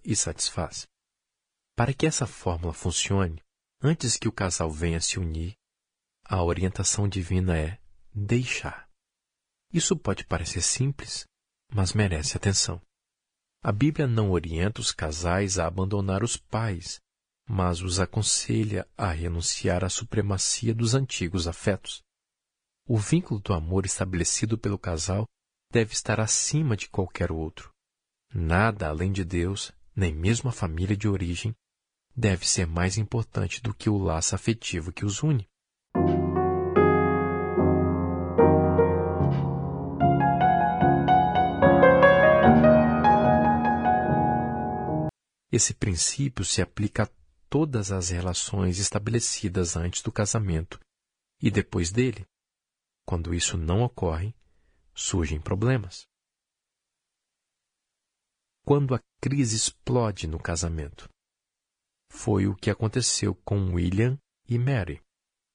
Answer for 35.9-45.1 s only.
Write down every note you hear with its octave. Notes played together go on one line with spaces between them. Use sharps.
F2 D#3 F#3 F4
F#4
F2 D#3 F#3 G#4
F2 D#3 F#3
F2 D#3 F#3 A#4
A#4
C#2 C#3 F3
C#2 C#3 F3 F5
G#5
F#5
G#5
C#2 C#3 F3 F#5
F#5
F#5
C#2 C#3 F3 C#5
C5
C#5
D#5
F1 D#2 D#3 F#5
D#5
G#5
F1 D#2 D#3 F#5
G#5
G#5
F#5
F1 D#2 D#3
D#3